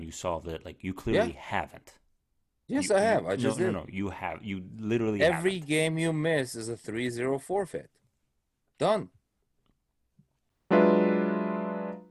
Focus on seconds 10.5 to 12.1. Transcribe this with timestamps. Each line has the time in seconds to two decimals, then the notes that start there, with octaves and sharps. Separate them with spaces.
10.70 F#3 G#3 D4 F4 B4 E5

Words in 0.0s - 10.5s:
you solved it. Like you clearly Yeah. haven't. Yes, You- I have. you- I just no, did. no, no. You have. You literally Every haven't. game you miss is a 3-0 forfeit. Done.